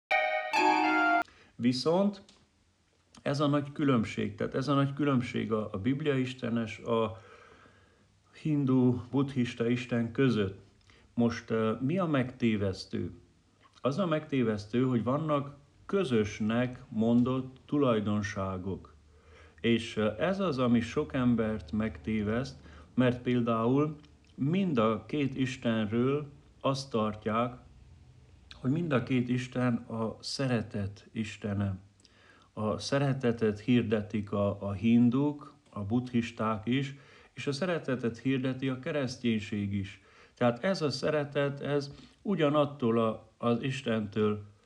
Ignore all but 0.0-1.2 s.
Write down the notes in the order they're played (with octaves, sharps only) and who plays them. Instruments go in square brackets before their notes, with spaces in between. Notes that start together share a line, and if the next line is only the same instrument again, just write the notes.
[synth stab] D#5 F#5 G5
[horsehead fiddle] D#4 F#4 [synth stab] G#5 A5 [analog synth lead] D7
[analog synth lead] F5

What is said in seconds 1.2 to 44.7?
Viszont ez a nagy különbség, tehát ez a nagy különbség a, a Biblia istenes, a hindu, buddhista isten között. Most mi a megtévesztő? Az a megtévesztő, hogy vannak közösnek mondott tulajdonságok. És ez az, ami sok embert megtéveszt, mert például mind a két Istenről azt tartják, hogy mind a két Isten a szeretet Istene. A szeretetet hirdetik a, a hinduk, a buddhisták is, és a szeretetet hirdeti a kereszténység is. Tehát ez a szeretet, ez ugyanattól a, az Istentől